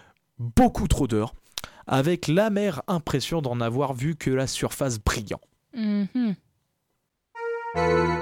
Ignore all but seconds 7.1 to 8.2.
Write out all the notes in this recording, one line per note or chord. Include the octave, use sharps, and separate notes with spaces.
A#4
E2 F4 A4 B4 B6 C#7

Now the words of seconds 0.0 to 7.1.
beaucoup trop d'heures, avec l'amère impression d'en avoir vu que la surface brillant. Mhm.